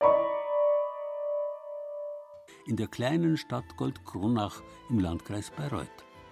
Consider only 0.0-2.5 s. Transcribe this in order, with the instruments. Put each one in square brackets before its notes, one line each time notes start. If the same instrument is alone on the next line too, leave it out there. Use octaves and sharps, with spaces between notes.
[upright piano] D5 D#5 A#5 B5 C#6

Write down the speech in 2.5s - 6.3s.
in der kleinen Stadt Goldkronach im Landkreis Bayreuth.